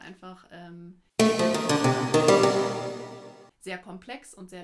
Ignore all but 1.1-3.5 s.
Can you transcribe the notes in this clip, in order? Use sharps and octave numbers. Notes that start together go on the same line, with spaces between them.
A3
F3
D#3
D3
C3
D#3
G3
C3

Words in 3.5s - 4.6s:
sehr komplex und sehr